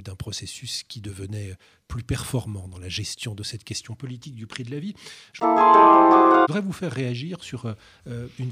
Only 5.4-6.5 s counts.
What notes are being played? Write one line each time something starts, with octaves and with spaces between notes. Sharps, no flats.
A#3 E4 A4
G#4 G#5 A5 C6
G3 G#3 G4 A4
C5
F#4 G#4 D6
F5 F#5